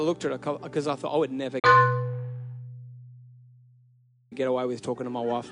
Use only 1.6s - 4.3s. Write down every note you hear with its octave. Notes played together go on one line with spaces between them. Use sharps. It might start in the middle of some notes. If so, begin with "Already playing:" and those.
B2 B4 C6 F#6 A6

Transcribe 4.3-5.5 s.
get away with talking to my wife